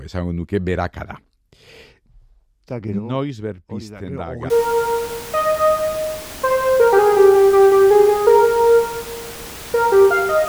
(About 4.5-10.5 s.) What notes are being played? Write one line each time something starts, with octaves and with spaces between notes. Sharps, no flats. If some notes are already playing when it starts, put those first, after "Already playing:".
Already playing: A#4
D#5
C5
A#4
G4
G#4
G4
G4
G4
G4
G#4
G#4
A#4
A#4
G4
F5
D#5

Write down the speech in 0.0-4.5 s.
Esango duke berakada. Ta gero, Noiz berpizten da, galdera.